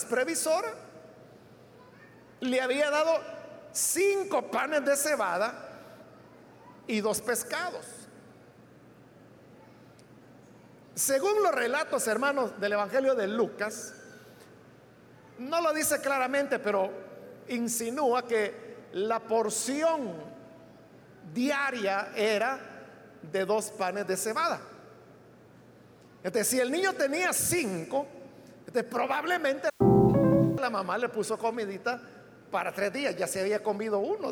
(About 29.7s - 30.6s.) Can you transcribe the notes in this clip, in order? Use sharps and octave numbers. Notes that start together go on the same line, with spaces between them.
C2 A#2 F3 G#3 G4
C#2 C3 E3 G3 C#5
C5
C#5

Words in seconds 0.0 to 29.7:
previsora, le había dado cinco panes de cebada y dos pescados. Según los relatos, hermanos, del Evangelio de Lucas, no lo dice claramente, pero insinúa que la porción diaria era de dos panes de cebada. Entonces, si el niño tenía cinco, probablemente